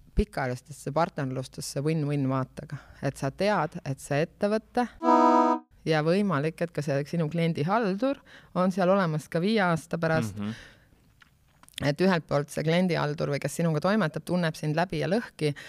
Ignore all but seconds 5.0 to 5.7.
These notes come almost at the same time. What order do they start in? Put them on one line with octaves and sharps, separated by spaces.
E4 B3 D#4